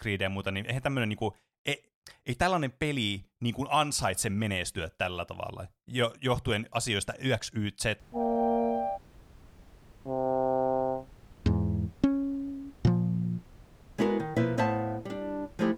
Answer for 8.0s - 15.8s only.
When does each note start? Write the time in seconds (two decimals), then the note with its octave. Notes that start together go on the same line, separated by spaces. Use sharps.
8.15 A#3 D5 E5 G5
10.07 C3
11.46 E2 G#2
12.04 C#4
12.85 A#2 F3
13.98 G#3 B3 E4 F#4 G4 A#4
14.20 D#3
14.36 B2 F3 A#3 E4 B4 E5
14.58 A2 B3 C5 E5 F5 A5
15.05 G3 D4
15.59 F3 G#3 A3 D#4 E4 G4